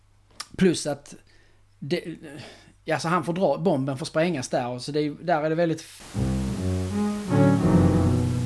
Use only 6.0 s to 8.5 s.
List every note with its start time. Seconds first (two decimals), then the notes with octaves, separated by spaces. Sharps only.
6.16 C2
6.57 F#2
6.94 G#3
7.29 A2 D3 F#3 C#4
7.61 F#1 F2 C3 D#3 E3 F#3
7.99 B2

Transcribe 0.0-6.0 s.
plus att det, alltså han får dra, bomben får sprängas där. Så det, är- där är det väldigt